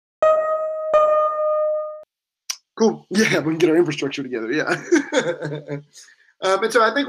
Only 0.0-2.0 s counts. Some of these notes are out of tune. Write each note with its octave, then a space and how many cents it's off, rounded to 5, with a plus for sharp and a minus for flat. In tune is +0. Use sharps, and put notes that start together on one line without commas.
D#5 +15
D#5 -30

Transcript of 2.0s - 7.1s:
Cool. Yeah, we can get our infrastructure together. Yeah. um, and so I think